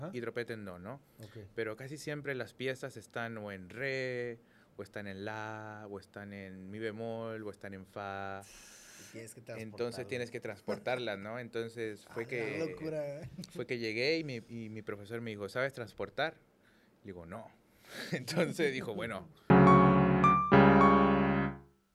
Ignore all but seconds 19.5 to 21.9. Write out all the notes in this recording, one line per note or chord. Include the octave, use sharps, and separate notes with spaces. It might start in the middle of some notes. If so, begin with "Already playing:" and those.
Already playing: D2 C#3 F#3
C#6
D6
C#2 C#3 G3
C#6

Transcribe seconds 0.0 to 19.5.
y trompeta en do, ¿no? Pero casi siempre las piezas están o en re o están en la, o están en mi bemol, o están en fa. Entonces tienes que transportarlas, ¿no? Entonces fue ah, que locura. ¿eh? fue que llegué y mi, y mi profesor me dijo, ¿sabes transportar? Le digo, no. Entonces dijo, bueno,